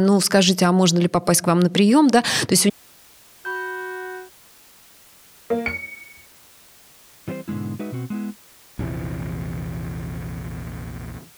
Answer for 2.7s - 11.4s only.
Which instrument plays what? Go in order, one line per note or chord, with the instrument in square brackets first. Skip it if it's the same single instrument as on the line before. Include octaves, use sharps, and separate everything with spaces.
[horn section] F#4 [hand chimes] B5 G6
[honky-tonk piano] A#3
C#7
[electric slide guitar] E3 G3 C4 E4 C5
G#2 B2 D3 G#3 E4
G#3 D#4 F#4 B4 E5
B2 C4 F#4
G#3 B3 E4
[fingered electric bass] A#1 E2 C3 E3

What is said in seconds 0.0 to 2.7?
ну скажите, а можно ли попасть к вам на прием?» да? То есть у